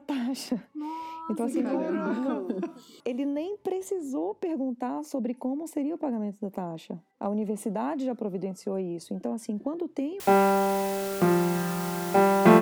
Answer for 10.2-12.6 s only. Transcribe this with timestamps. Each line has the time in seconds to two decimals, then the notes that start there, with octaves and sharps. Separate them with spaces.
10.27 G3
11.21 F3
12.14 G3
12.45 F3 A3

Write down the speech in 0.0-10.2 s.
taxa. Nossa, então, assim, não, ele nem precisou perguntar sobre como seria o pagamento da taxa. A universidade já providenciou isso. Então, assim, quando tem